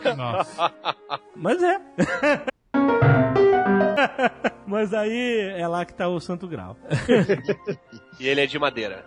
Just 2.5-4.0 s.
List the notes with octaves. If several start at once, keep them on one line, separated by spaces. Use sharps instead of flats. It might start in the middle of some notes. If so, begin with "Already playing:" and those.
C#4
A#4
C#2
C3
G4
F#5
G3
D#5